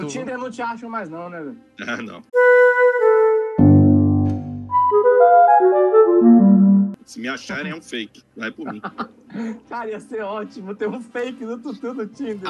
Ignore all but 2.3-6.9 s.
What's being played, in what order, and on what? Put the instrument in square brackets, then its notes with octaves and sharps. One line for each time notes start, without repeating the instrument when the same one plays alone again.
[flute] B4
A4
[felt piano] G1
[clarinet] B5
G#4
B4
F5
G#5
F#4
D5
A4
F4
A#3
G3
G3